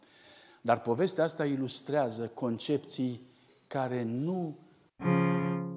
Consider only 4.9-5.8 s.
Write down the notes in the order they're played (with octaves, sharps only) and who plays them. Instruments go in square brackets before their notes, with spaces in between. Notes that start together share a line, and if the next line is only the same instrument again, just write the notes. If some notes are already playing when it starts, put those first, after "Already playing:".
[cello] C#3 F3